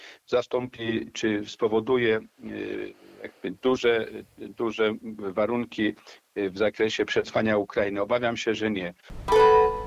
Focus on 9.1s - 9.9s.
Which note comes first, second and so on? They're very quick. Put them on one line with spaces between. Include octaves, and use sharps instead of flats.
G3 A4 B4 F#3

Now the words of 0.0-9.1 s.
zastąpi, czy spowoduje y, duże, duże warunki w zakresie przetrwania Ukrainy. Obawiam się, że nie.